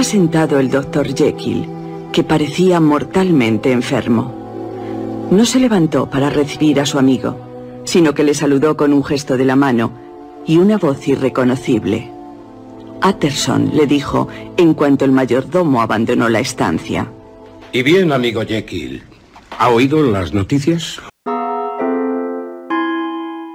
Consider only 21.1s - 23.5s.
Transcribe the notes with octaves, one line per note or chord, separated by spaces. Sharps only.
B3 G#4 F5 A#5 C#6 E6
C4 F4 A4 C5 E5
E4 G#5 C6 G#6